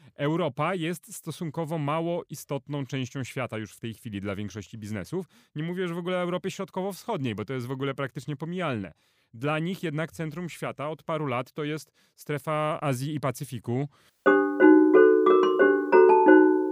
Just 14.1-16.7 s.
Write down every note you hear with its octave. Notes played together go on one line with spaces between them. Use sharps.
D4 G4 C5 D#6
D#4 F#4 C5
F#4 A4 C5
F#4 A#4 D6
C6
D4 G4 C5
F#4 A4 C5 A#5
A5
D#4 F#4 C5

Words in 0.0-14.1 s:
Europa jest stosunkowo mało istotną częścią świata już w tej chwili dla większości biznesów. Nie mówię już w ogóle o Europie Środkowo-Wschodniej, bo to jest w ogóle praktycznie pomijalne. Dla nich jednak centrum świata od paru lat to jest strefa Azji i Pacyfiku,